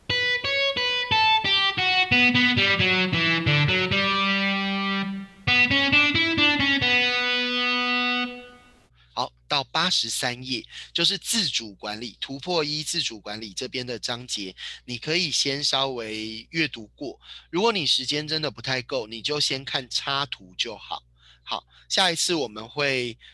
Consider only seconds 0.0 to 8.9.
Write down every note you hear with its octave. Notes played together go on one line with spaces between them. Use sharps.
B4
C#5
B4
A4
G4
F#4
B3
B3
G3
F#3
E3
D3
F#3
G3
B3
C#4
D4
E4
D4
C#4
B3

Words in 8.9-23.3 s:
好，到八十三页就是自主管理，突破一自主管理这边的章节，你可以先稍微阅读过。如果你时间真的不太够，你就先看插图就好。好，下一次我们会